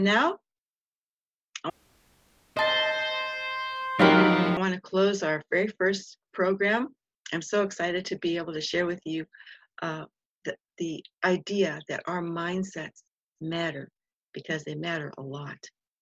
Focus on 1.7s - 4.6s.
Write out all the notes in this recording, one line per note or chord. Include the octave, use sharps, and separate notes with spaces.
C5 D#5 A5
F3 F#3 D#4 G4 A#4 F5 B5